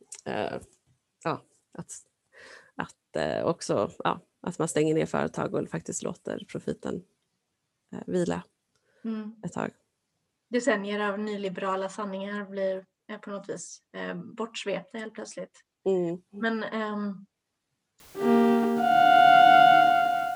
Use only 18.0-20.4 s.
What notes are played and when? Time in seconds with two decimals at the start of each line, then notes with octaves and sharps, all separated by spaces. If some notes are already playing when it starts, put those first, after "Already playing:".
18.18 A#3 G4
18.81 F5 F#5